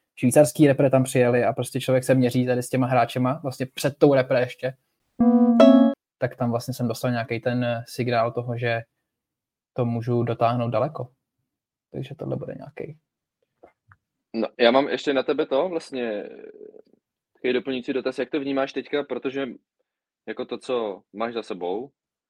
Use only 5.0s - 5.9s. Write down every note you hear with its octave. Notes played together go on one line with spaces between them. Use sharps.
A#3 B3
C4 C#4 C#5 E5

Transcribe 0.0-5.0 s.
švýcarský repre tam přijeli a prostě člověk se měří tady s těma hráčema, vlastně před tou repre ještě,